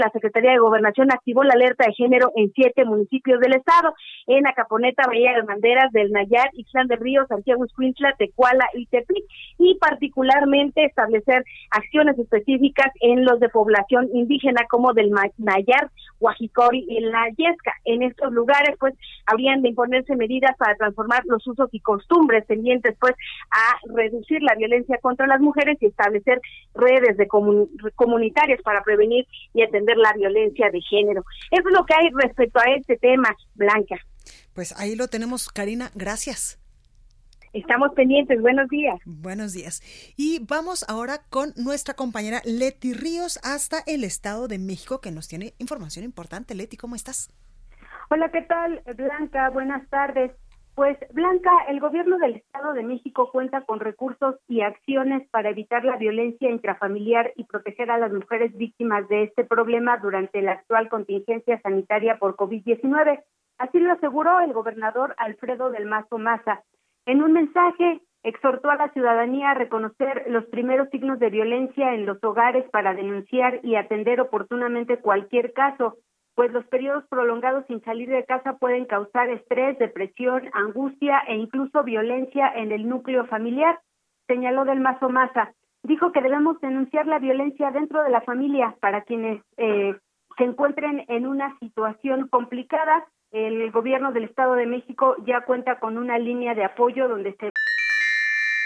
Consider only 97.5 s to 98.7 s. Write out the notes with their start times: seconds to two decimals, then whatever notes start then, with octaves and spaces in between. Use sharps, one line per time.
97.56 A6
97.67 A#6
97.78 D7
97.90 A6
98.01 C7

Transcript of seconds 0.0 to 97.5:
la Secretaría de Gobernación activó la alerta de género en siete municipios del estado, en Acaponeta, Bahía de Banderas, del Nayar, Ixlán del Río, Santiago Escuintla, Tecuala y Tepic, y particularmente establecer acciones específicas en los de población indígena como del Nayar, Huajicori y la Yesca. En estos lugares pues habrían de imponerse medidas para transformar los usos y costumbres tendientes pues a reducir la violencia contra las mujeres y establecer redes de comunitarias para prevenir y atender la violencia de género. Eso es lo que hay respecto a este tema, Blanca. Pues ahí lo tenemos, Karina, gracias. Estamos pendientes, buenos días. Buenos días. Y vamos ahora con nuestra compañera Leti Ríos hasta el Estado de México que nos tiene información importante. Leti, ¿cómo estás? Hola, ¿qué tal? Blanca, buenas tardes. Pues Blanca, el gobierno del Estado de México cuenta con recursos y acciones para evitar la violencia intrafamiliar y proteger a las mujeres víctimas de este problema durante la actual contingencia sanitaria por COVID-19. Así lo aseguró el gobernador Alfredo del Mazo Maza. En un mensaje, exhortó a la ciudadanía a reconocer los primeros signos de violencia en los hogares para denunciar y atender oportunamente cualquier caso pues los periodos prolongados sin salir de casa pueden causar estrés, depresión, angustia e incluso violencia en el núcleo familiar, señaló del Mazo Maza. Dijo que debemos denunciar la violencia dentro de la familia para quienes eh, se encuentren en una situación complicada. El gobierno del Estado de México ya cuenta con una línea de apoyo donde se